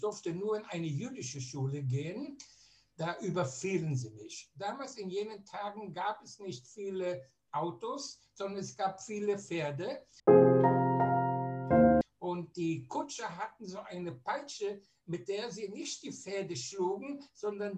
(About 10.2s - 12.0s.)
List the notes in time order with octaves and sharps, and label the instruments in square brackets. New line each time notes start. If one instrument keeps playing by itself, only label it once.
[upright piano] C3 F3 C4 G#4 C5
F5 A#5
F5 A#5
D#2 D#3 A#3 C5 F5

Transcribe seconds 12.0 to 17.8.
und die Kutscher hatten so eine Peitsche, mit der sie nicht die Pferde schlugen, sondern